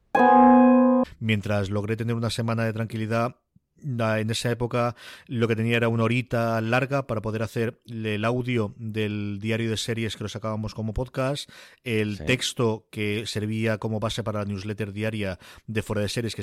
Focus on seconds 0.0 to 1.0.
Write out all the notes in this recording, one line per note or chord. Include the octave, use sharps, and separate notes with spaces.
B3 C5 G#5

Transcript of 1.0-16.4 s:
mientras logré tener una semana de tranquilidad, en esa época lo que tenía era una horita larga para poder hacer el audio del diario de series que lo sacábamos como podcast, el texto que servía como base para la newsletter diaria de fuera de series que